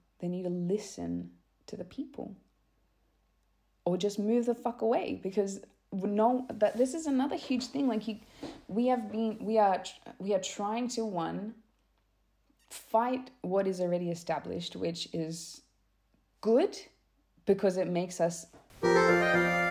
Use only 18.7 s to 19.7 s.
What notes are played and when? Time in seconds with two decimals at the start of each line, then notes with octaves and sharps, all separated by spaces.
18.83 F2 G4 A#4
18.95 A4 C5
19.08 F3 D5 F5
19.20 D#5 G5
19.33 F2 D5 F5